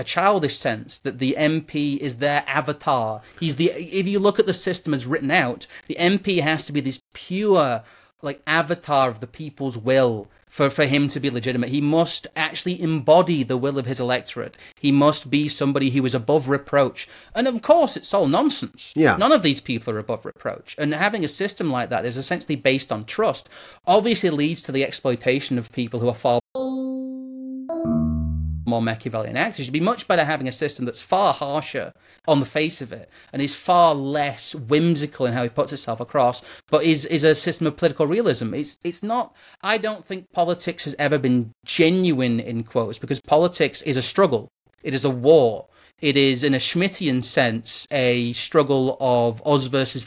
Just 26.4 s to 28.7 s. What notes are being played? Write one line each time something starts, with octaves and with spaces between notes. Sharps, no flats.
C4
E4
D#2